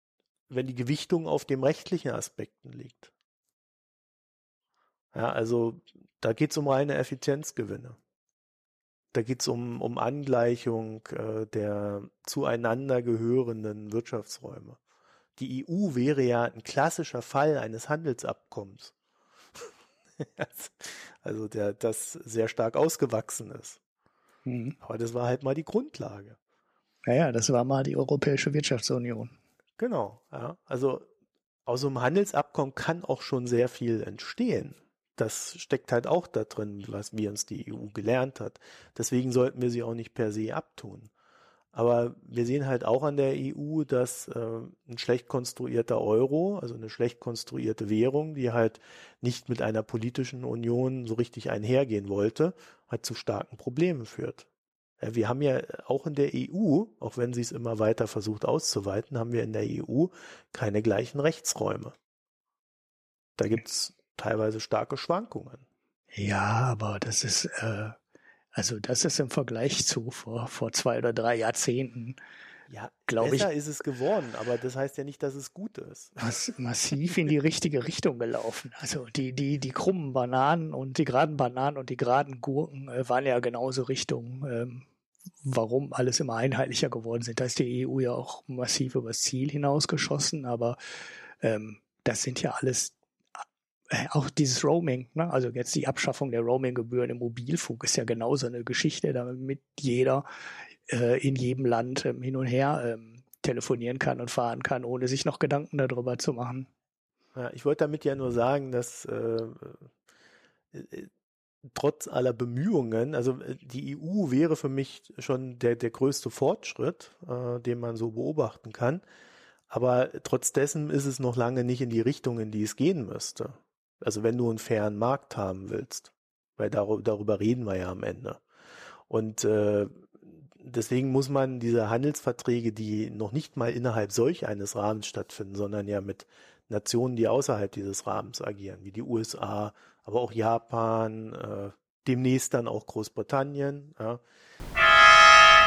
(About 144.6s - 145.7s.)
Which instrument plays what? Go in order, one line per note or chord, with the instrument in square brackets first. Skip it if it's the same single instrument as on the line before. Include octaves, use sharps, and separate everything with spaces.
[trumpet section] F4 F#4 G#4 D5 E5